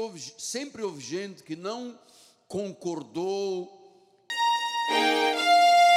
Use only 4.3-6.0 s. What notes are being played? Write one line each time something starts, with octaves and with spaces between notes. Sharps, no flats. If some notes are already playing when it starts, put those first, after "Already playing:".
Already playing: A#5
A#3 D#4 G#4 G5
F5